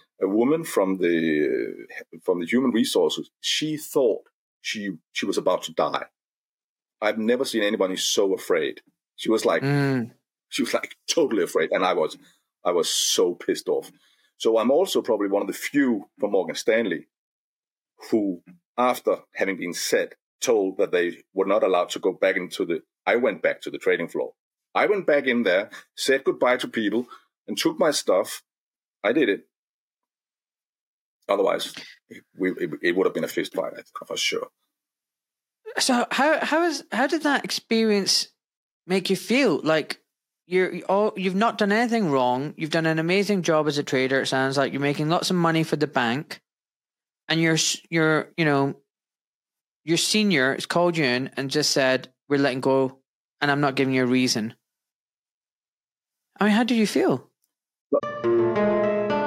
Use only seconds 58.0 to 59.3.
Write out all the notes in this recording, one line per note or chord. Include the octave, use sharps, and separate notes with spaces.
D5
A#2
A3
G#3
E5
D4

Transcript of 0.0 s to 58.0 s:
a woman from the from the human resources. She thought she she was about to die. I've never seen anybody so afraid. She was like, mm. She was like totally afraid, and I was, I was so pissed off. So I'm also probably one of the few from Morgan Stanley who, after having been said, told that they were not allowed to go back into the. I went back to the trading floor. I went back in there, said goodbye to people, and took my stuff. I did it. Otherwise, it, it, it would have been a fist fight for sure. So how how is how did that experience make you feel? Like you're all you've not done anything wrong. You've done an amazing job as a trader. It sounds like you're making lots of money for the bank, and your your you know your senior has called you in and just said we're letting go, and I'm not giving you a reason. I mean, how did you feel?